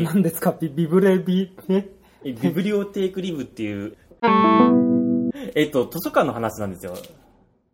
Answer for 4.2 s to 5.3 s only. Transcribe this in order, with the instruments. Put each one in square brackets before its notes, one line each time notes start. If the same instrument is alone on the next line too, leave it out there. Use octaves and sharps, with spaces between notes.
[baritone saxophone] A#3
[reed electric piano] G3 [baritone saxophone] A3
[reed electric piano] E4
B3